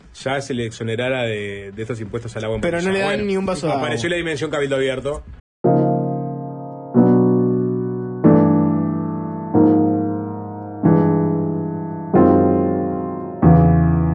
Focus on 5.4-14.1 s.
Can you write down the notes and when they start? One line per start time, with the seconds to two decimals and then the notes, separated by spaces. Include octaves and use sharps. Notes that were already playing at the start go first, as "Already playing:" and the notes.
5.64 C#3 F3 A#3 D#4
6.94 B2 F#3 B3 D4
8.24 G2 E3 A3 D4
9.54 G#2 F3 A#3
10.83 G2 E3 G#3
12.14 F#2 D#3 G#3 C4 F4
13.42 E2 C#3 E3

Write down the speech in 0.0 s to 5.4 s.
ya se le exonerara de, de estos impuestos al agua. Pero no le dan ni un vaso de Apareció agua. la dimensión cabildo abierto